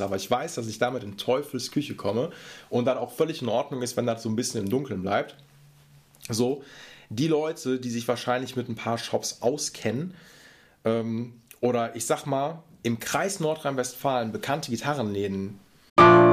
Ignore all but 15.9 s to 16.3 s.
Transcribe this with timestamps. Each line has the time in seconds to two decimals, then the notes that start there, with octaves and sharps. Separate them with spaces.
15.98 A#2 F3 A3 D4 D6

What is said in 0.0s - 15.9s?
Aber ich weiß, dass ich damit in Teufels Küche komme und dann auch völlig in Ordnung ist, wenn das so ein bisschen im Dunkeln bleibt. So, die Leute, die sich wahrscheinlich mit ein paar Shops auskennen, ähm, oder ich sag mal, im Kreis Nordrhein-Westfalen bekannte Gitarrenläden